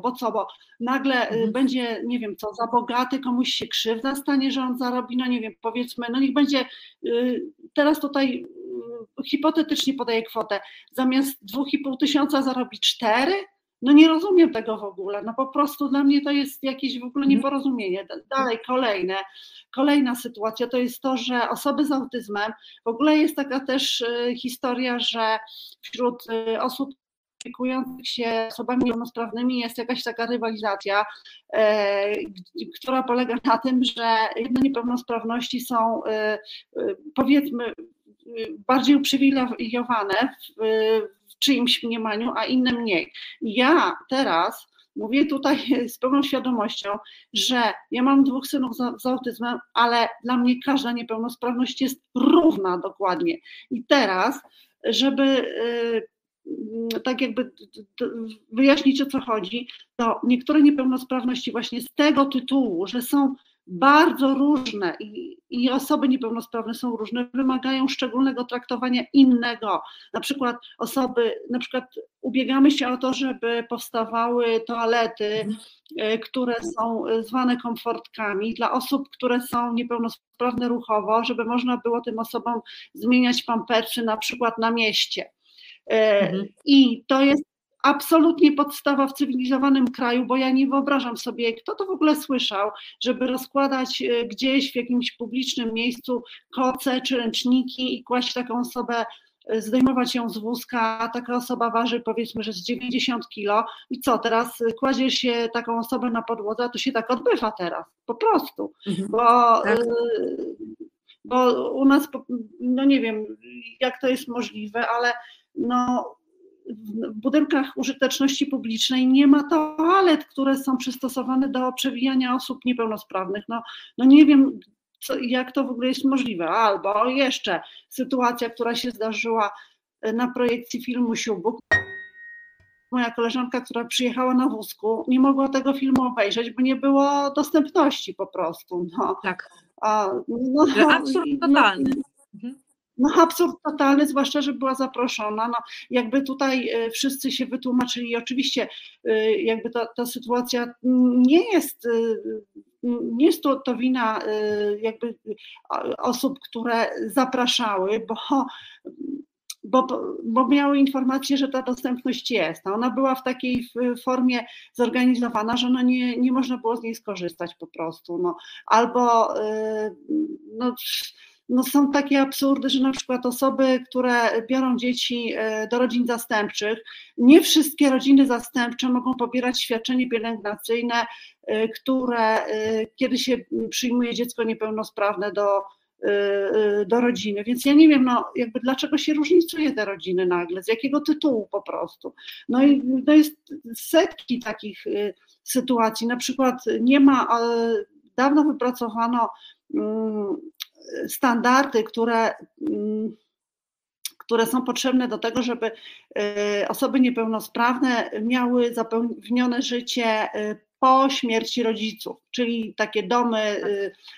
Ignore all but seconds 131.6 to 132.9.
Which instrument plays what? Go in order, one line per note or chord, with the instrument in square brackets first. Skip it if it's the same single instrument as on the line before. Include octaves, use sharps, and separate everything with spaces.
[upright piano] A#6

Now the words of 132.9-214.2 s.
Moja koleżanka, która przyjechała na wózku, nie mogła tego filmu obejrzeć, bo nie było dostępności po prostu. No, Tak. a, no, absurd no, totalny. Mhm. No absurd totalny, zwłaszcza, że była zaproszona. No, jakby tutaj e, wszyscy się wytłumaczyli, oczywiście e, jakby ta, ta sytuacja nie jest, e, nie jest to, to wina jakby osób, które zapraszały, bo bo, bo miały informację, że ta dostępność jest. Ona była w takiej formie zorganizowana, że no nie, nie można było z niej skorzystać po prostu. No. Albo no, no są takie absurdy, że na przykład osoby, które biorą dzieci y, do rodzin zastępczych, nie wszystkie rodziny zastępcze mogą pobierać świadczenie pielęgnacyjne, y, które y, kiedy się przyjmuje dziecko niepełnosprawne do do rodziny. Więc ja nie wiem, no, jakby dlaczego się różnicuje te rodziny nagle, z jakiego tytułu po prostu. No i to jest setki takich sytuacji. Na przykład nie ma, e, dawno wypracowano mm, standardy, które mm, które są potrzebne do tego, żeby y, osoby niepełnosprawne miały zapewnione życie y, po śmierci rodziców, czyli takie domy, y,